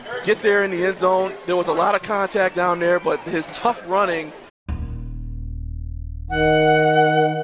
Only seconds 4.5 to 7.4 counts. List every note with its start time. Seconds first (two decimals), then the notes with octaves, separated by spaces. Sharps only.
4.68 D#1 D#2
6.30 D#3 F#5